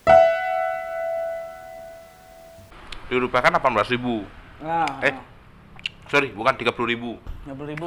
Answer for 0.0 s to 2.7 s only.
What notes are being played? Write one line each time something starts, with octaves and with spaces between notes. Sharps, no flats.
E5 F#5